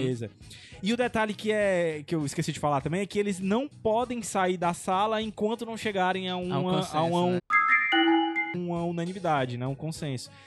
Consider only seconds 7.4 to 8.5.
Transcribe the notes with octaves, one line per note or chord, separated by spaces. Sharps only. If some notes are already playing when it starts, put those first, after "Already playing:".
D#6 E6 G#6 C7
A6 A#6 C7 D7
E4 G5 F#6 F#7
G#5
C7